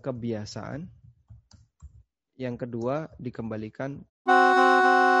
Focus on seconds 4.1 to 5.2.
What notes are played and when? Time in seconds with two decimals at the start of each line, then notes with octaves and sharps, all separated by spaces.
4.27 C4 F#4 F#5
4.56 C4
4.83 C4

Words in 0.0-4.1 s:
kebiasaan. Yang kedua, dikembalikan